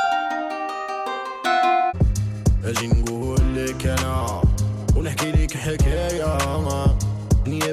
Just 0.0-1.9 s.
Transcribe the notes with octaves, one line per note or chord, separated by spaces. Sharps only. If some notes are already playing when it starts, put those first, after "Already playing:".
Already playing: F5 G5
D#4
D#4
G4
D#5
G4
C5
C5
F4 E5 F#5
F4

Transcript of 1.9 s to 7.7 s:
أجي نقول لك أنا ونحكي لك حكاية. دنيا